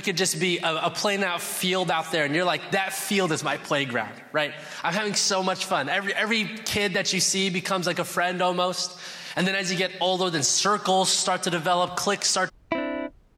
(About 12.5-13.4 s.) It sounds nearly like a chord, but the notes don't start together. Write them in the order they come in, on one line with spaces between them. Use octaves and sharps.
E4 C4 D4